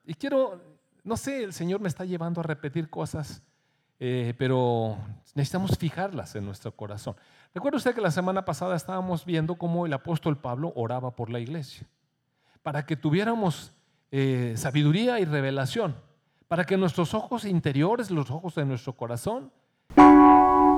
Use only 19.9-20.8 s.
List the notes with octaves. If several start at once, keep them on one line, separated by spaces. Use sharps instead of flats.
D4 F#4 F#5 G#5 B5 C#6